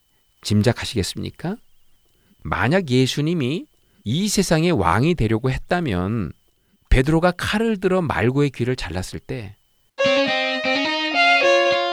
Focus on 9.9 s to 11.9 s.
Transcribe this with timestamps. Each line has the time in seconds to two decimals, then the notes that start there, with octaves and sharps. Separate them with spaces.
9.98 C#5
10.06 C4
10.16 C#4
10.27 C4 D#5
10.65 C4
10.75 C#4
10.85 D#4
11.14 C#4 F5
11.43 F4 C#5
11.72 F4